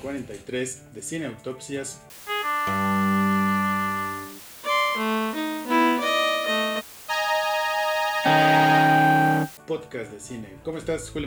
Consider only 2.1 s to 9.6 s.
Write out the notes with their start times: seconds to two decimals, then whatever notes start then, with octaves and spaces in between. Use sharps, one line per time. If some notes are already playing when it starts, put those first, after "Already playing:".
2.28 G#4
2.43 D4
2.67 G2
4.65 D5 C6
4.97 A3
5.35 D#4
5.67 B3 E4
5.99 D5 D#5
6.45 A3 D#5
7.08 D#5 G#5 A#5
8.26 D#3 C#4 G5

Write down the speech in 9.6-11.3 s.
podcast de cine. ¿Cómo estás, Julio